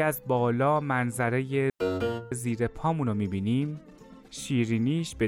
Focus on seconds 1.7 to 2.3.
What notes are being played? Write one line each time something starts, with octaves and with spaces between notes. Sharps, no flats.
F#2 F#3 A#4
A#2 A#3 A#4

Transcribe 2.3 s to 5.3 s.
زیر پامون رو می‌بینیم شیرینیش به